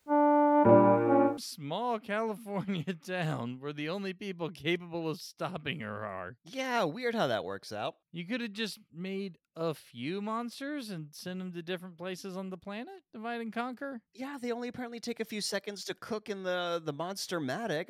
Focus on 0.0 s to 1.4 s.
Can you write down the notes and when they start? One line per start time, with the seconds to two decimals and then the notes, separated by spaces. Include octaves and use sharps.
0.09 D4
0.65 A#2 G3 D4
1.05 C#4